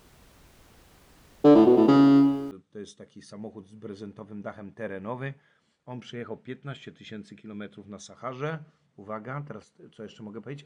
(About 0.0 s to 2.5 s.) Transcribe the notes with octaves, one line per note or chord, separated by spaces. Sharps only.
D3
A2
B2
A2
C#3